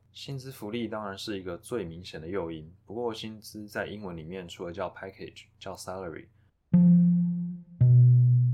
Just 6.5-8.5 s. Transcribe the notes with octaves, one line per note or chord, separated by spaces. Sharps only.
F3
B2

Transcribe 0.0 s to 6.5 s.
薪资福利当然是一个最明显的诱因，不过薪资在英文里面除了叫 package，叫 salary，